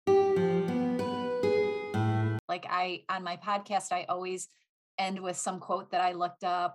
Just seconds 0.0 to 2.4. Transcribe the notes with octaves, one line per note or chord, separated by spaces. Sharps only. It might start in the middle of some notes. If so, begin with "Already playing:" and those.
G4
F3
B3
B4
G#4
A2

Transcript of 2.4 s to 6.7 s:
Like, I, on my podcast, I always end with some quote that I looked up.